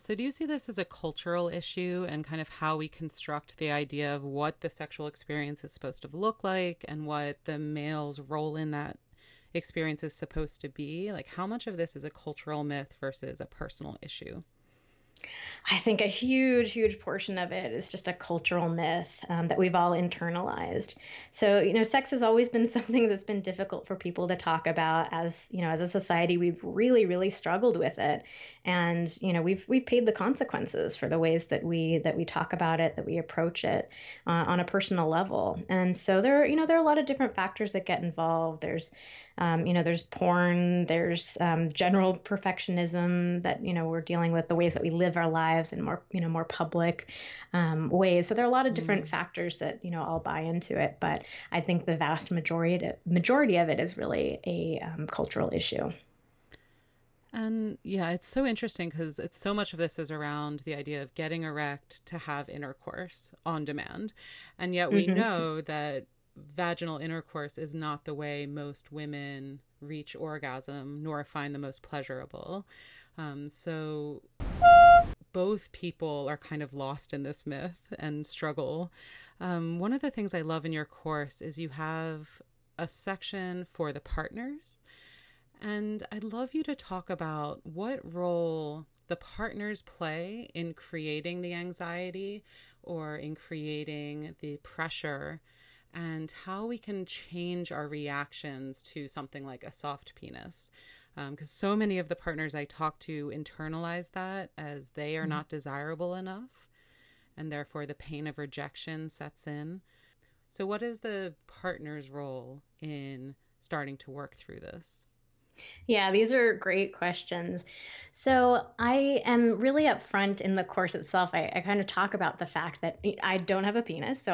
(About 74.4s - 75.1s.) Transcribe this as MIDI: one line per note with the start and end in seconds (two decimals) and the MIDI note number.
74.63 74.98 77